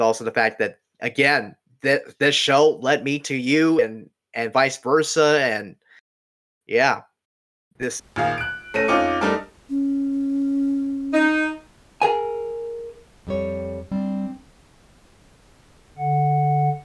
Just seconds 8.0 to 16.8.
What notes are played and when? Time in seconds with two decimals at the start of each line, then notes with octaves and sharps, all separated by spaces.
8.16 A#1 D#3 G#4 F5
8.38 F#6 D7
8.74 A3 C#4 A#6 D#7
8.88 F2 C#4 D#4 F4 D6 C#7
9.21 G3 A3 D4 D#4 A#4
9.69 C#4
11.14 D#4
12.02 G#4 A#4 G#5
13.27 F2 G3 C#5
13.91 G3 C4 D4
15.97 D3 F#5